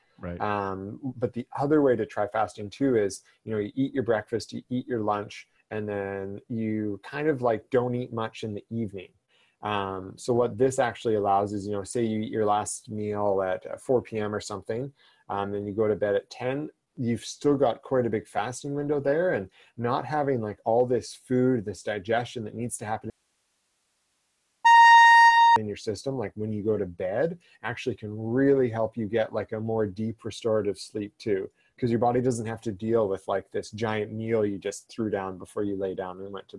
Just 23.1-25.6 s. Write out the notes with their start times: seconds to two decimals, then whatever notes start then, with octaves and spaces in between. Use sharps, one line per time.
24.65 A#5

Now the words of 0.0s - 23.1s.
Right. Um, but the other way to try fasting too is, you know, you eat your breakfast, you eat your lunch, and then you kind of like don't eat much in the evening. Um, so what this actually allows is, you know, say you eat your last meal at 4 p.m. or something, um, and you go to bed at 10 you've still got quite a big fasting window there and not having like all this food this digestion that needs to happen